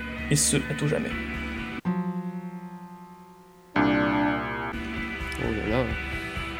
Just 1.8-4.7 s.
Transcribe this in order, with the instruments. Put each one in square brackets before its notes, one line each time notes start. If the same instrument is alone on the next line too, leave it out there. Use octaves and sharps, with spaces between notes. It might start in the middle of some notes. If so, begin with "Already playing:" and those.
[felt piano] F3 F#3
[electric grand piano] C2 A#2 [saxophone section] D4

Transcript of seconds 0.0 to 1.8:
et ce, à tout jamais.